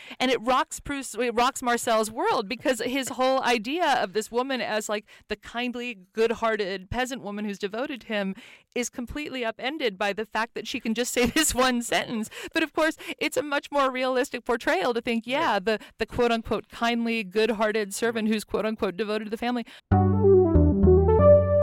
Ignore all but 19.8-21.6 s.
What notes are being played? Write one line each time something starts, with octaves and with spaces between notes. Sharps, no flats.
G2 F#4
A4
G4
F#4
E4
E2 D4
G3
E2 F#4
G4
A4
F#2 D5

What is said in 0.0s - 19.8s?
And it rocks Proust, it rocks Marcel's world because his whole idea of this woman as like the kindly, good-hearted peasant woman who's devoted to him is completely upended by the fact that she can just say this one sentence. But of course, it's a much more realistic portrayal to think, yeah, the the quote-unquote kindly, good-hearted servant who's quote-unquote devoted to the family.